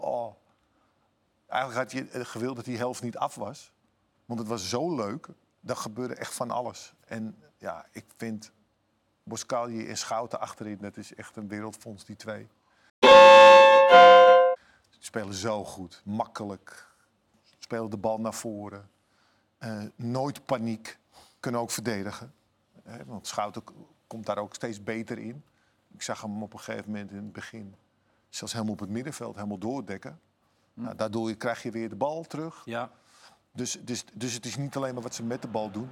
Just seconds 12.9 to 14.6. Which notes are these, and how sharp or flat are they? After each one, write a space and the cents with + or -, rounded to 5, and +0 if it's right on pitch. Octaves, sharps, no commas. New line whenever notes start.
C#5 -35 A5 +0
C5 -15 F5 +20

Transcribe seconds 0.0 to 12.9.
Oh, eigenlijk had je gewild dat die helft niet af was. Want het was zo leuk. Dat gebeurde echt van alles. En ja, ik vind Boscalje en Schouten achterin... dat is echt een wereldfonds, die twee